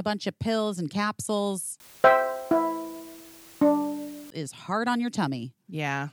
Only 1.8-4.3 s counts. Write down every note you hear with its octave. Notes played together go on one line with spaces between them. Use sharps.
C5 E5 G5
E4
D4